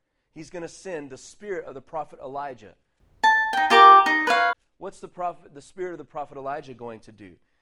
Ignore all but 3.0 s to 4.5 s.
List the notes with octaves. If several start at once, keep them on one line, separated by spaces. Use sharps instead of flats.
A5
D#4 G5
F4 G4 A#4 D6
D#4
B4 C#5 F5